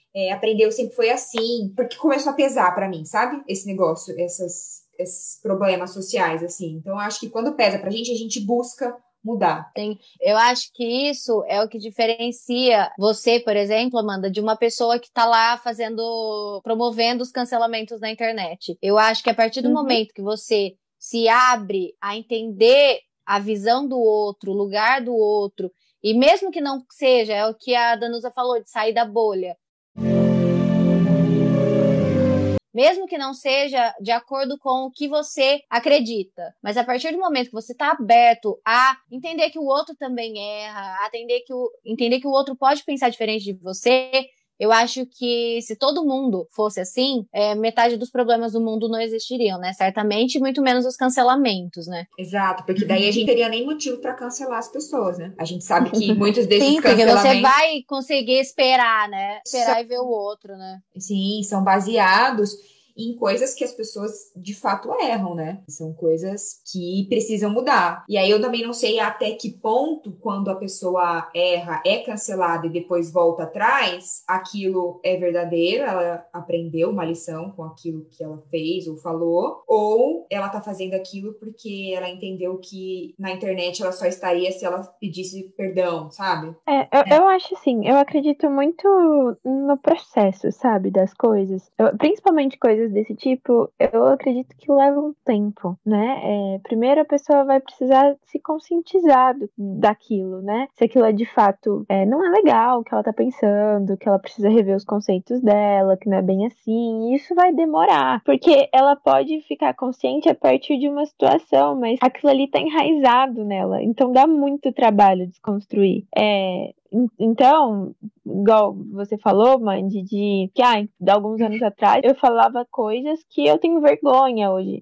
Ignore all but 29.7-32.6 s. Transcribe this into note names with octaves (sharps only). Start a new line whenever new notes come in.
F2 C3 F3 A3 D5
C3 E3 G#3 D5
C#5
G2 D3 G3 B3 C5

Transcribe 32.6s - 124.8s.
mesmo que não seja de acordo com o que você acredita. Mas a partir do momento que você está aberto a entender que o outro também erra, a entender que o, entender que o outro pode pensar diferente de você, eu acho que se todo mundo fosse assim, é, metade dos problemas do mundo não existiriam, né? Certamente, muito menos os cancelamentos, né? Exato, porque daí a gente teria nem motivo para cancelar as pessoas, né? A gente sabe que muitos desses Sim, porque você vai conseguir esperar, né? Esperar e ver o outro, né? Sim, são baseados em coisas que as pessoas de fato erram, né? São coisas que precisam mudar. E aí eu também não sei até que ponto, quando a pessoa erra, é cancelada e depois volta atrás, aquilo é verdadeiro, ela aprendeu uma lição com aquilo que ela fez ou falou, ou ela tá fazendo aquilo porque ela entendeu que na internet ela só estaria se ela pedisse perdão, sabe? É, eu, eu acho assim, eu acredito muito no processo, sabe, das coisas. Eu, principalmente coisas coisas desse tipo, eu acredito que levam um tempo, né? É, primeiro a pessoa vai precisar se conscientizar do, daquilo, né? Se aquilo é de fato é, não é legal o que ela tá pensando, que ela precisa rever os conceitos dela, que não é bem assim. Isso vai demorar, porque ela pode ficar consciente a partir de uma situação, mas aquilo ali tá enraizado nela. Então dá muito trabalho desconstruir. É, então, igual você falou, Mandy, de que, ah, de alguns anos atrás eu falava coisas que eu tenho vergonha hoje.